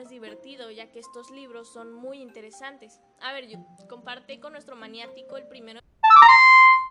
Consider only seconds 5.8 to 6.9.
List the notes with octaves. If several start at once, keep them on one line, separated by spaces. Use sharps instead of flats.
A5
E6
D6
A#5
C6